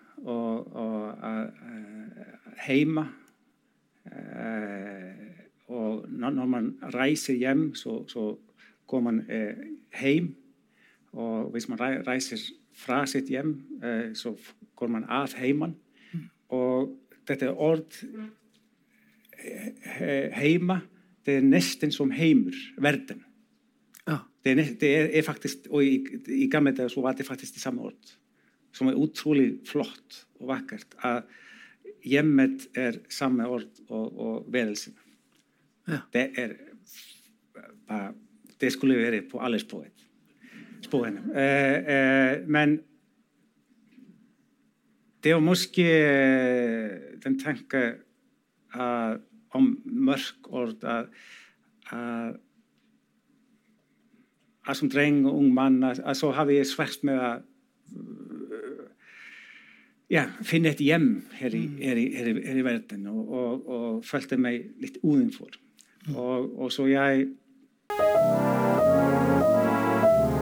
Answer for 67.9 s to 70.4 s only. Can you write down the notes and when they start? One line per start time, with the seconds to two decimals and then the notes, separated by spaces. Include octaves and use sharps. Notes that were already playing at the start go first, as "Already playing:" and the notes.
Already playing: G#4
67.99 D#5
68.15 C3 E3 G3 A#3 D4 E5
68.77 F2 C#3 F3 A#3 C#4 D#5
69.40 A2 F#3 A#3 C#4 E4 D#5
70.03 D2 C3 F3 G#3 E5